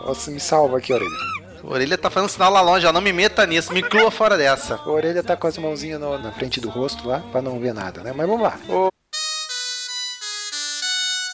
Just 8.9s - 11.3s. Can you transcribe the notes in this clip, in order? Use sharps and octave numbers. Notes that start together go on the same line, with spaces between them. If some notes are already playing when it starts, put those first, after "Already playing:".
D#5
B4
B5
G#4
D4
F#5